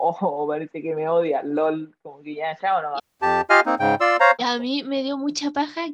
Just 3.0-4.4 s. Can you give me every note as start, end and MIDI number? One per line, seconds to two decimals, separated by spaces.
3.22 3.41 41
3.22 3.41 67
3.22 3.41 81
3.50 3.60 65
3.50 3.60 67
3.50 3.60 75
3.50 3.60 77
3.50 3.60 80
3.50 3.60 89
3.66 3.75 58
3.66 3.75 60
3.66 3.75 63
3.80 3.95 44
3.80 3.95 49
3.80 3.95 79
4.01 4.17 65
4.01 4.17 74
4.01 4.17 84
4.01 4.17 88
4.20 4.31 72
4.20 4.31 73
4.20 4.31 77
4.20 4.31 82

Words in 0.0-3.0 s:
oh, parece que me odia, lol, como que ya, chao, no.